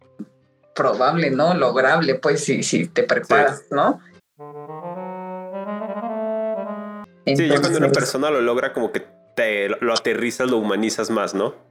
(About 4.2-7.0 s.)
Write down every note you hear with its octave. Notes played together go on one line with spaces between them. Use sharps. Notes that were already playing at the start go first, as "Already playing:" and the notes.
D3
D3
D#3
F3
F#3
G3
G#3
A3
G3
G#3
A#3
A3
G3
G#3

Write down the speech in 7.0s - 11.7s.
sí, ya cuando una persona lo logra, como que te lo aterrizas, lo humanizas más, ¿no?